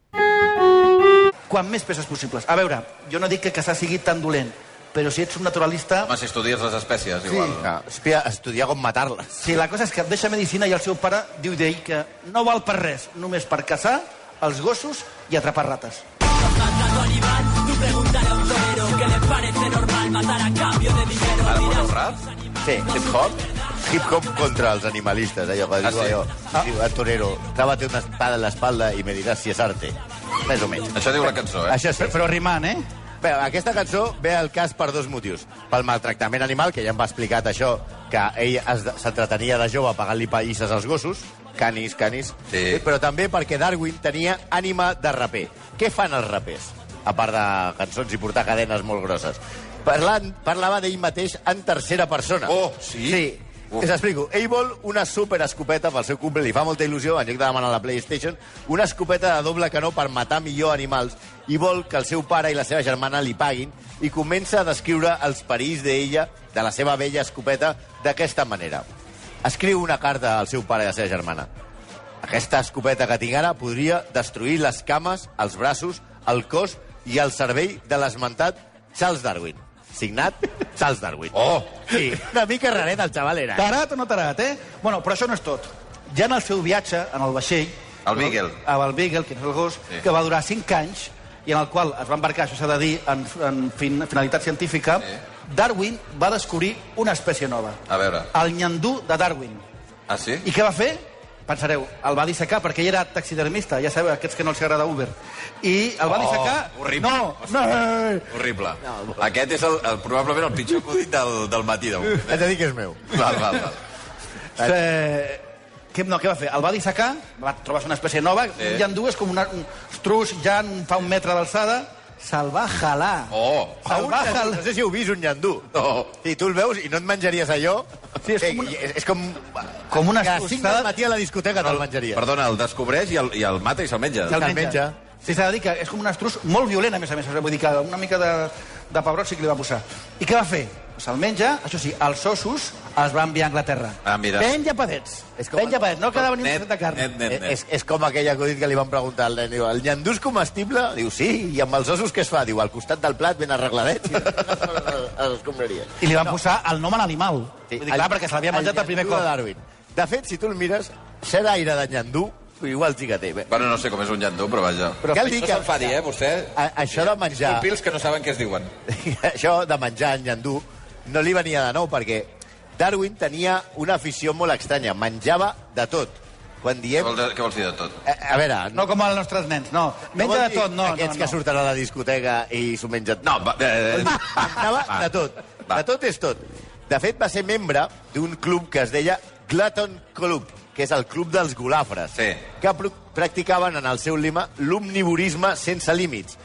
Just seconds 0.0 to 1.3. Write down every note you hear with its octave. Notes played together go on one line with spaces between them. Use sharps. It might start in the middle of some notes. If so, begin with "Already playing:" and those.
G#4
F#4
G4